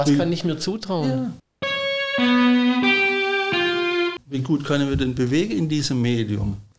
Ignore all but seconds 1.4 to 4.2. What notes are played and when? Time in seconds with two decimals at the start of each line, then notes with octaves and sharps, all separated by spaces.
1.63 C#5
2.19 B3
2.83 G4
3.53 F4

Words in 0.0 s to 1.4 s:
Was wie, kann ich mir zutrauen? Ja.